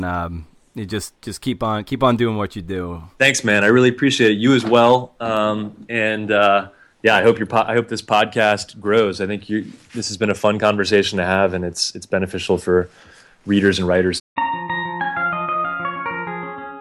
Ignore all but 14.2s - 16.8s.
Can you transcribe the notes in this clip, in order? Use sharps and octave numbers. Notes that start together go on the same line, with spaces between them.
C#4 A#5
F3
F3 A#5
F3
C#4 G#5
F3 F5
F3 D#5
F3 D#5
C#4 F5
F3
C#5
C#4
F3 A#4
F3 G#4
C#4
C#4